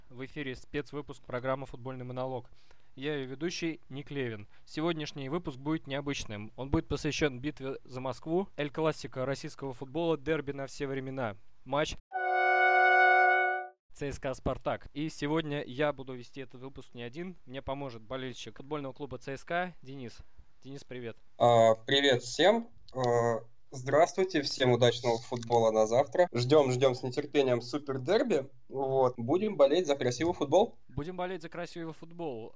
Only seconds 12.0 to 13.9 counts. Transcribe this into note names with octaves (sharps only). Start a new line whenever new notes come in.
F#4 C5 D5 F5 F#5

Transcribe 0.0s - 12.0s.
В эфире спецвыпуск программы «Футбольный монолог». Я ее ведущий Ник Левин. Сегодняшний выпуск будет необычным. Он будет посвящен битве за Москву, Эль Классика российского футбола, дерби на все времена матч